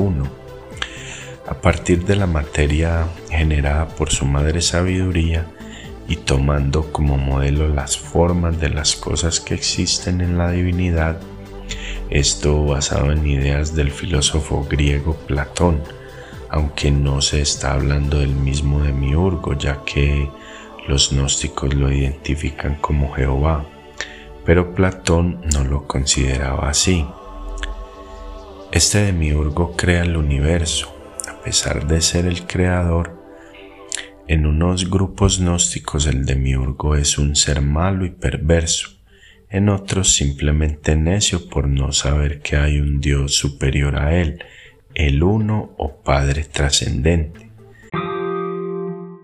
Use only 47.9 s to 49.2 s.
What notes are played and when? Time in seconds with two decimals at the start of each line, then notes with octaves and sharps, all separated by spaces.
47.94 F3 G4 D6 D#6